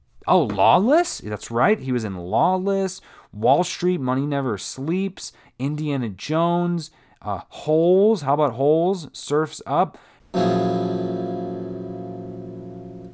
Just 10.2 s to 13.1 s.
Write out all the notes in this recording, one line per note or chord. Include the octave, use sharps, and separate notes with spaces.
F#2 A#2 F3 B3 E4 G#4